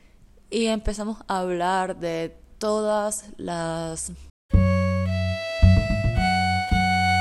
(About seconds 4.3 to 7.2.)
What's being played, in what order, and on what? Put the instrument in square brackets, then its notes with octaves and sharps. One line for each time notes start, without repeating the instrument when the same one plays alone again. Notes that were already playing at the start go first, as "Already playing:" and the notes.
[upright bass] F#2 [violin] C#5
[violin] E5
[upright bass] F#2
G#2
G#2
A#2
[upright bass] F#2 [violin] F#5
[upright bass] F#2 [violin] F#5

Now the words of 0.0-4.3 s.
y empezamos a hablar de todas las